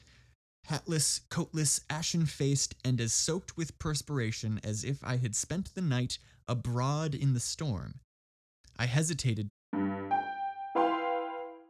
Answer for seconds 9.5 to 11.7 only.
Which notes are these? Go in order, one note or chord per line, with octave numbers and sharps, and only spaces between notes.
G2
G5
E4 B4 F5 G5 C6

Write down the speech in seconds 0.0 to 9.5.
hatless, coatless, ashen faced, and as soaked with perspiration as if I had spent the night abroad in the storm. I hesitated